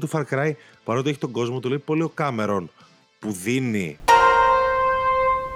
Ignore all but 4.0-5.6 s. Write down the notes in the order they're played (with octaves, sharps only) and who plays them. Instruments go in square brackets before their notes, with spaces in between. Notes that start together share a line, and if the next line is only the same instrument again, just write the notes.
[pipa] F#3 A#4 A#5 [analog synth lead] C5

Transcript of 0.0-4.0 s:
το Far Cry, παρότι έχει τον κόσμο, του λείπει πολύ ο Cameron που δίνει